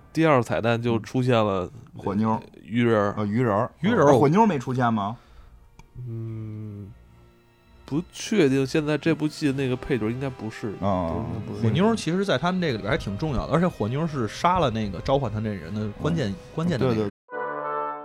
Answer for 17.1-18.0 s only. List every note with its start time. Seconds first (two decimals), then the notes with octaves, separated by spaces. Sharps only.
17.31 D2 D3 B4
17.62 A4